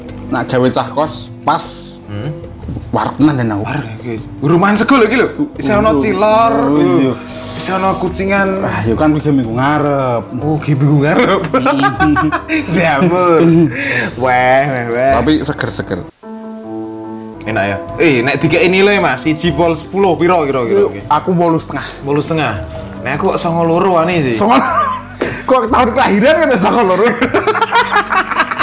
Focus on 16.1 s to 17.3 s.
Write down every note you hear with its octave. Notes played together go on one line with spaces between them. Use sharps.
A3
A3
A2
A2
A3